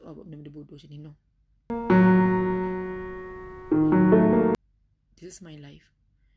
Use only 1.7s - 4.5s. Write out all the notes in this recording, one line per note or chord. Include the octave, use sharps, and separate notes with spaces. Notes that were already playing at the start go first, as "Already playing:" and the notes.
Already playing: A#3
F#3
D#3
F#3
A3
A#3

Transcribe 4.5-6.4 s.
This is my life.